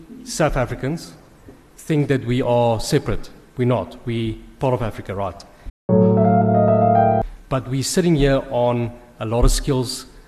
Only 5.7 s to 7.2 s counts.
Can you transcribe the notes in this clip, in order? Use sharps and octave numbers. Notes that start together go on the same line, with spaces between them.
A2 F#3 A3 C#5
E5
F5
F5
D#5
E5
F5
G5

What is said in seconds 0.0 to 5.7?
South Africans think that we are separate. We're not. We're part of Africa, right?